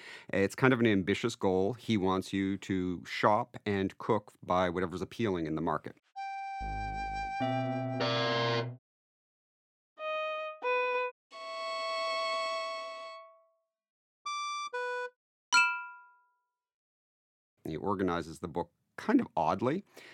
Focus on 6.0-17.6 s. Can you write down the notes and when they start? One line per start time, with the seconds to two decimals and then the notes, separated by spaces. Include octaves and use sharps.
6.16 G5
6.61 G#1
7.40 B2 C4 E5
8.01 A#4 D5
10.00 D#5
10.63 B4
11.37 E5 C#6
14.26 D6
14.73 B4
15.53 B5 F6 D7 E7